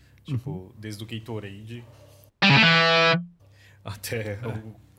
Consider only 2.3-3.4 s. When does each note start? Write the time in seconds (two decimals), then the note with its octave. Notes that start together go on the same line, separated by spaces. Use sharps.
2.43 G3
2.50 C#3
2.56 A3
2.63 E3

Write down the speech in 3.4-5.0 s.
até É. o